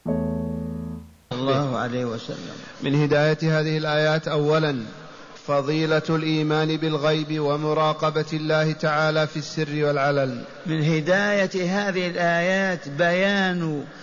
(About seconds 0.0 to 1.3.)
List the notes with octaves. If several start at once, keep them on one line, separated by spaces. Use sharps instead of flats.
E2 A3 C#5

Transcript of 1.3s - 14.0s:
صلى الله عليه وسلم. من هداية هذه الآيات أولا فضيلة الإيمان بالغيب ومراقبة الله تعالى في السر والعلن. من هداية هذه الآيات بيان